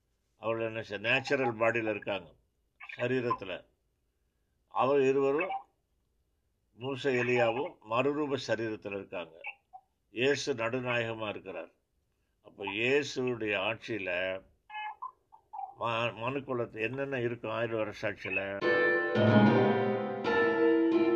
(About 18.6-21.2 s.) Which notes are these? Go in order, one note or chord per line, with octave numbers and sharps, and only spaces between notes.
F4 A4 B4 D5 F#5 G5
D2 A2 C3 A3 A4 D#5
A#2 C#3 G#3 D#4
B3 C4 G4 F5
E4 A#4 A5
F4 E5 G5